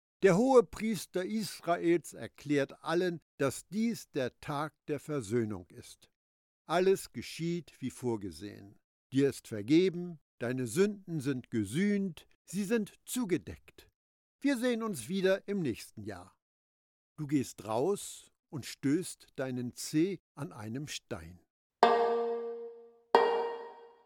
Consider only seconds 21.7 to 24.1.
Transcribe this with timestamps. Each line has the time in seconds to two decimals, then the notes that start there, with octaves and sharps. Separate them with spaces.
21.83 A#3
23.15 A#4